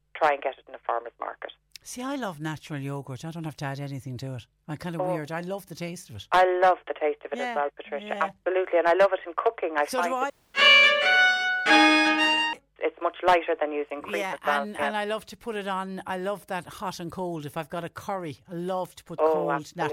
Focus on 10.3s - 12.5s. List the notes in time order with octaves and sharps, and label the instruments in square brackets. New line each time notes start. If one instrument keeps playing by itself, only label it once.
[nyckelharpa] C#5 D5
F#5
D#4 G#5
A#5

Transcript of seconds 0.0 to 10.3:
try and get it in a farmer's market. See, I love natural yogurt. I don't have to add anything to it. I'm kind of oh. weird. I love the taste of it. I love the taste of it yeah, as well, Patricia. Yeah. Absolutely, and I love it in cooking. I so find I.